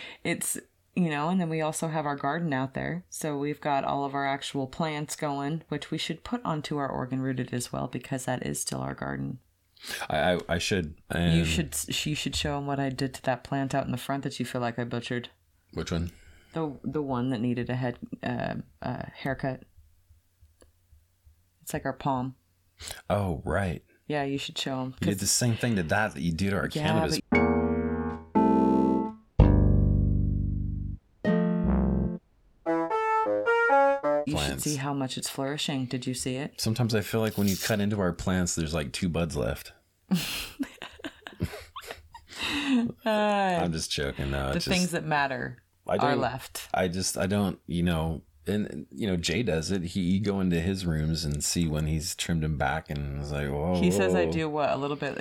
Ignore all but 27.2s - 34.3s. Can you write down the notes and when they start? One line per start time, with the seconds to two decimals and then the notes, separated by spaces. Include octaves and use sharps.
27.32 E2 A#3 C#7
28.35 C2 A3
29.39 G1 D2
31.25 F3 A3 D#5
31.64 C2
32.66 E3
32.91 A4
33.26 G#2
33.46 A#4
33.70 C#4
34.03 D3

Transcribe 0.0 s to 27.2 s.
it's you know, and then we also have our garden out there. So we've got all of our actual plants going, which we should put onto our Oregon Rooted as well because that is still our garden. I, I, I should. And You should you should show them what I did to that plant out in the front that you feel like I butchered. Which one? The the one that needed a head uh, uh, haircut. It's like our palm. Oh, right. Yeah, you should show them. You did the same thing to that that you do to our yeah, cannabis but